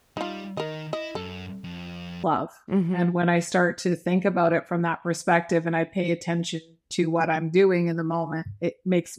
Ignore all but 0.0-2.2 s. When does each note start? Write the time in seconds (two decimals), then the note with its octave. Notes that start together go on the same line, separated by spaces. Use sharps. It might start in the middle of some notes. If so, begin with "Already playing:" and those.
0.17 G3 D#4 F4
0.57 D#3 A#4 D#5
0.93 E4 D#5
1.15 F#2 A4
1.64 F2